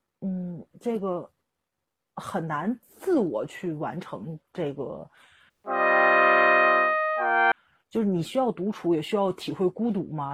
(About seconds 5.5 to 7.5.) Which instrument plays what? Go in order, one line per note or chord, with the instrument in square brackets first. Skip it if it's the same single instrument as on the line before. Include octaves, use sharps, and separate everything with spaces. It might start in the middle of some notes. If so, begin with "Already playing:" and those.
[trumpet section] G3 C4 F4 D#5
A#3 F4 G5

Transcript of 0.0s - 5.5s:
嗯，这个很难自我去完成这个。